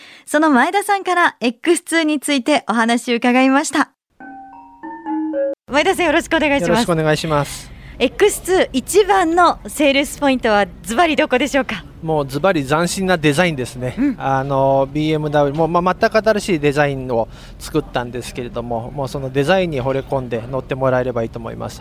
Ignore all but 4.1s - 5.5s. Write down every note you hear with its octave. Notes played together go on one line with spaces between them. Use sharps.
C#4
A#5
E4
D#4
C#5